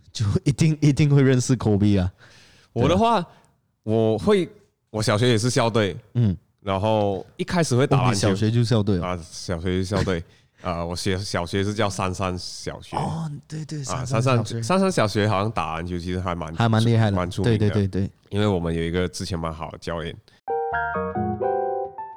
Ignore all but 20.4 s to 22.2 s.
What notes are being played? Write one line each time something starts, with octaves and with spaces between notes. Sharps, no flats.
A#4 G5
D2 F5 A#5 F6 G6 G#6
F2 F#3 A#4 D#5 C#6 D#6
F2 A2 G#3 F4 F#5
F#4 G4 B4 C5 F#5 G5
A5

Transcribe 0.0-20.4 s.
就一定一定会认识 Kobe 啊。我的话我会我小学也是校队。嗯。然后一开始会打篮球，小学就校队啊，小学就校队。啊，我学小学是叫三山小学。哦，对对啊，三山三山小学。好像打篮球其实还蛮还蛮厉害的，蛮出名的，对对对对，因为我们有一个之前蛮好的教练，